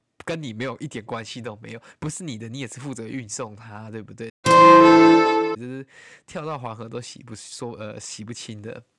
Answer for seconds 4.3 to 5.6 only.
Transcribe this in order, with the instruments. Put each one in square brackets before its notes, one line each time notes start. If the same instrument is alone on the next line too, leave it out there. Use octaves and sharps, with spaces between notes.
[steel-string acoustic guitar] E3 D4 [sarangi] C5
[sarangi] A4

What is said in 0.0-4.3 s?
跟你没有一点关系都没有？不是你的，你也是负责运送他，对不对？